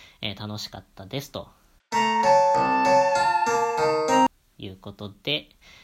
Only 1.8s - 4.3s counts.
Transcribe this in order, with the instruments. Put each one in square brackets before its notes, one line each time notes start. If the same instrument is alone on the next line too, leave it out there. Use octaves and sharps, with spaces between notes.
[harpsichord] A3 [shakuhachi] A#5
[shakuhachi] A#5
[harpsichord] F#3 [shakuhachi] A5
[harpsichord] C2
F#3
F4
A#3
D#3
[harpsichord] C4 [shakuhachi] A#5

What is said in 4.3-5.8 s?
いうことで、